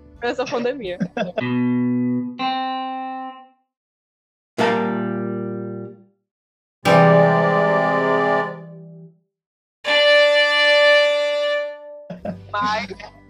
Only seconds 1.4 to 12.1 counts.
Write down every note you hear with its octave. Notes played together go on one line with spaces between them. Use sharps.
B2
C4
A#2 G3 A#4 F5 A5
C3 E3 G3 G#3 D5
D4 D5